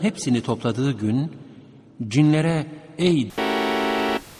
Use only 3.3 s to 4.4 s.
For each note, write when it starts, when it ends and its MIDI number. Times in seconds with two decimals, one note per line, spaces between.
3.38 4.17 57
3.38 4.17 61
3.38 4.17 64
3.38 4.17 66
3.38 4.17 67
3.38 4.17 70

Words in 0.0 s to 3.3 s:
hepsini topladığı gün cinlere ey